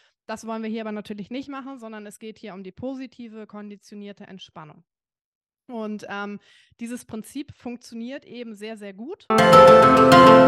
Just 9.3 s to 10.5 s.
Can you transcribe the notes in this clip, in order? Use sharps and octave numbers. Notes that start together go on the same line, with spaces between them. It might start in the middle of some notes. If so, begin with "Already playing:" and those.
Already playing: A3 G4
F3
E2 A4
A3
C3
A3
F3 F4
A3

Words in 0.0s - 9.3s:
Das wollen wir hier aber natürlich nicht machen, sondern es geht hier um die positive konditionierte Entspannung. Und ähm, dieses Prinzip funktioniert eben sehr, sehr gut.